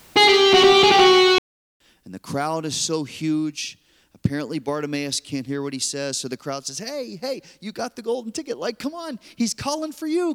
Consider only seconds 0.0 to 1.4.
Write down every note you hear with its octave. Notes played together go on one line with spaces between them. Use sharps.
G#4
G4
F#4
G4
G#4
G4
F#4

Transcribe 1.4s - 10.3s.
And the crowd is so huge. Apparently, Bartimaeus can't hear what he says, so the crowd says, Hey, hey, you got the golden ticket. Like, come on, he's calling for you.